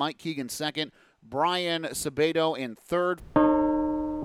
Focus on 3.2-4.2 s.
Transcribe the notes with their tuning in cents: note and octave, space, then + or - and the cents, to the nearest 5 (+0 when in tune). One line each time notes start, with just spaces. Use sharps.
D#4 -30 A4 +35 C#5 -45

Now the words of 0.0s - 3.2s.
Mike Keegan second. Brian Sabedo in third.